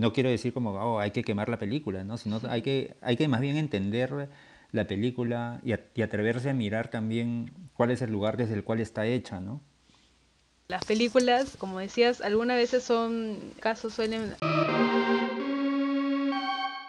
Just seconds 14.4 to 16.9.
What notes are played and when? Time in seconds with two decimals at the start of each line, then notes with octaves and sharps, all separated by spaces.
14.42 D#3 E4 D5 D#5
14.68 A#3 G4 C5
15.40 C#4
16.32 G5 C#6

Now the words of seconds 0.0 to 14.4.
no quiero decir como, oh, hay que quemar la película, ¿no? Sino hay que, hay que más bien entender la película y, atreverse a mirar también cuál es el lugar desde el cual está hecha, ¿no? Las películas, como decías, algunas veces son casos suelen